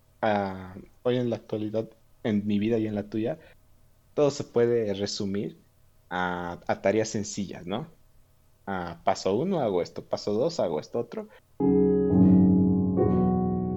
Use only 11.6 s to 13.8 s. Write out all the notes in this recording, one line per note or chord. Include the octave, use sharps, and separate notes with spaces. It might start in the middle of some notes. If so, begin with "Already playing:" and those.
Already playing: D#2 C#3 F#3 G#4
G#1 F#2 C#3 F#3
E2 B2 F#3 F#4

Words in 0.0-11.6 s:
ah, hoy en la actualidad, en mi vida y en la tuya, todo se puede resumir a, a tareas sencillas, ¿no? Paso uno hago esto, paso dos hago esto otro.